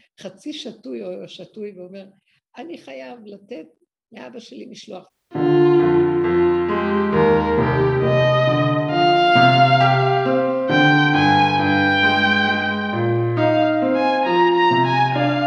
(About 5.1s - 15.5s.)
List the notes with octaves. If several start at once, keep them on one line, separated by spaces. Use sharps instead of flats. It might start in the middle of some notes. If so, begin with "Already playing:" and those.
D3 F4
F2
F2 F4
G#3 G4
D#2 A#4
F1 G4
F1 D#5
D3
F3 F5
C3
G4
C4
D3 G5
G2 G#5
G2 G5
G#3
G#3
A#2
D#4 F5
C4
G#5
F3 A#5
A#5
C3
G#5
D4 F5